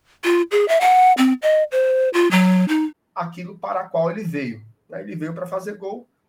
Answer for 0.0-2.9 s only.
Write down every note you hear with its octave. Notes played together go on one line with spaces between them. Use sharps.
F4
G#4
E5
F#5
C4
D#5
C5
F4
F#3
D#4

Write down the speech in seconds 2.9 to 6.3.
aquilo para a qual ele veio. Né? Ele veio para fazer gol,